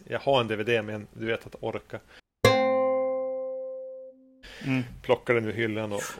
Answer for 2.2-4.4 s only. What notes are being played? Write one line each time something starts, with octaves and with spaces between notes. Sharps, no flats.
C4